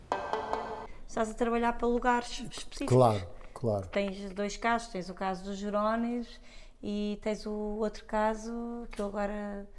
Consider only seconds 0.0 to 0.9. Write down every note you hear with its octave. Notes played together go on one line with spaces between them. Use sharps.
G3
A3
A3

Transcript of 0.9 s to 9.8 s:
estás a trabalhar para lugares específicos. Claro, claro. Tens dois casos, tens o caso dos Jerónimos e tens o outro caso que eu agora.